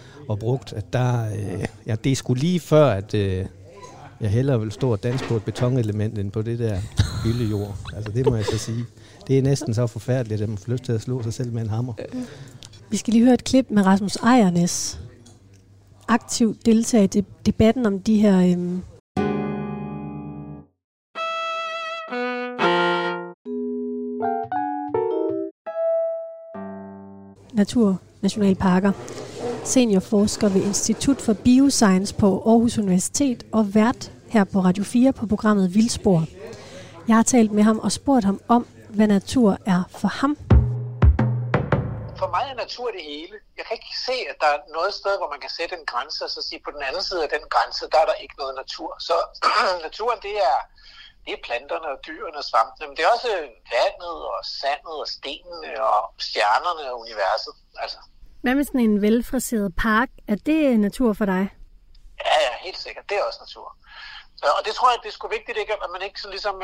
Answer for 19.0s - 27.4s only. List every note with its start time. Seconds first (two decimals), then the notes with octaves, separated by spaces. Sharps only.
19.17 D#2 D3 G#3 D4 F#4 G4
21.16 E5
22.10 B3
22.58 F3 A#4
23.45 B3 G#4
24.20 A4 F5 G5
24.52 D4 F#5 G#5
24.94 F#4 A4 A#4
25.11 E4 G4 D#5
25.66 E5 G#5
26.54 G2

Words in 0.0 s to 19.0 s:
og brugt, at der, øh, ja, det er sgu lige før, at øh, jeg hellere vil stå og danse på et betonelement, end på det der gyldejord. Altså det må jeg så sige. Det er næsten så forfærdeligt, at man får lyst til at slå sig selv med en hammer. Vi skal lige høre et klip med Rasmus Ejernes. Aktivt deltager i debatten om de her øhm,